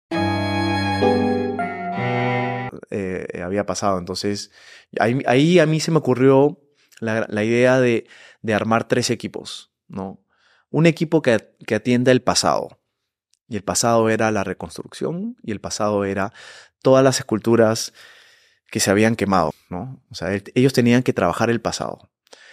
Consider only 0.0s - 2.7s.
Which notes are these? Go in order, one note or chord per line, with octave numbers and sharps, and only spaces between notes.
G2 E4 D#5 G#5
G#3 B3 G4
F#3 F5
B2 G3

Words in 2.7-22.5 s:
eh, había pasado. Entonces, ahí, ahí a mí se me ocurrió la, la idea de, de armar tres equipos, ¿no? Un equipo que, que atienda el pasado. Y el pasado era la reconstrucción y el pasado era todas las esculturas que se habían quemado, ¿no? O sea, el- ellos tenían que trabajar el pasado.